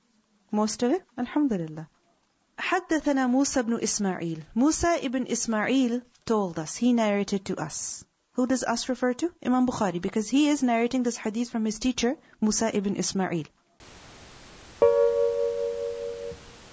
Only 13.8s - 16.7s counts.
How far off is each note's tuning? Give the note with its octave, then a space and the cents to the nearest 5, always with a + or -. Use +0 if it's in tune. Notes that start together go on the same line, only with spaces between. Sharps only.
A#4 +15 C#5 +30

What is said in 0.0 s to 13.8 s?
Most of it? Alhamdulillah. حدثنا موسى بن إسماعيل Musa ibn Ismail told us, he narrated to us. Who does us refer to? Imam Bukhari, because he is narrating this hadith from his teacher, Musa ibn Ismail.